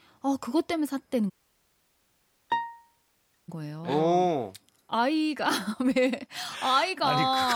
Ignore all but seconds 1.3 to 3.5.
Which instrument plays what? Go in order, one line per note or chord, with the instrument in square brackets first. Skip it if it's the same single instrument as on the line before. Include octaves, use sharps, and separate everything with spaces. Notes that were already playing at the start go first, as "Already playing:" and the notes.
[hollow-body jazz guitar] A#5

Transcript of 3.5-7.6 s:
거예요. 오, 아이가 왜 아이가 아니